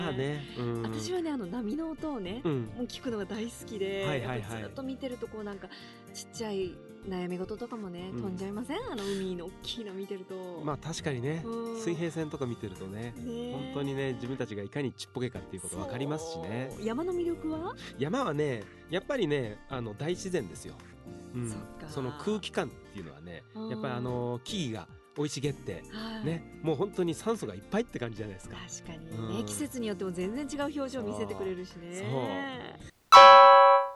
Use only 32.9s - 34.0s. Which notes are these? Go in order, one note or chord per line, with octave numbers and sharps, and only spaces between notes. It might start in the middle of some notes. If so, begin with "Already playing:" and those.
C#5 G5 B5 C#6 E6